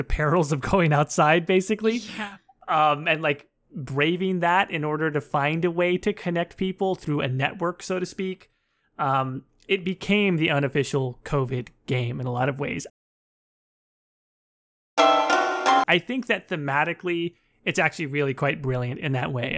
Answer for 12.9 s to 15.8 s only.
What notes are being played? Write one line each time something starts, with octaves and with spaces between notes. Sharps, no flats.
D#3 D4 E5 C6
F4 F#4
C#3 C4 C6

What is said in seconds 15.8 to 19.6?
I think that thematically, it's actually really quite brilliant in that way.